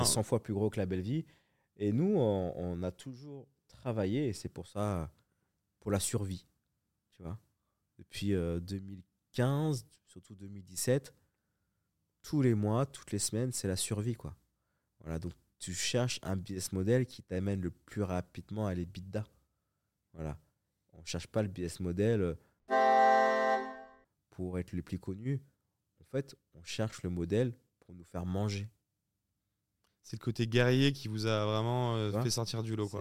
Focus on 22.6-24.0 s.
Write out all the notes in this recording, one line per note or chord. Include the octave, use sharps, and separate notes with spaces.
A3 C4 G4